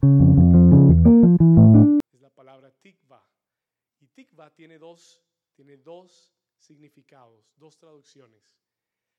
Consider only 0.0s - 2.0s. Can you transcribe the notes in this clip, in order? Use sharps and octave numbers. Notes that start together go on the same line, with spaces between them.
C#3
F2
F2
F3
C#3
E2
A#3
F3
E3
A2
D4